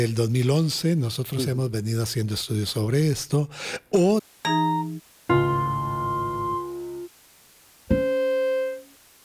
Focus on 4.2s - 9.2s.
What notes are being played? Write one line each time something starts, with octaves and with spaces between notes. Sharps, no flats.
E3 D#4 G#4 A#5
G#1 C#2 A2 F4 C6
C#4 C5